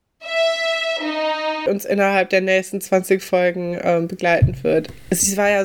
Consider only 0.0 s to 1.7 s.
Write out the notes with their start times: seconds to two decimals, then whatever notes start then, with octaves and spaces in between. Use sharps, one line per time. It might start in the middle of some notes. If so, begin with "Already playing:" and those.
0.25 E5
1.02 D#4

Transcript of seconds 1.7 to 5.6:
uns innerhalb der nächsten 20 Folgen ähm, begleiten wird. Es war ja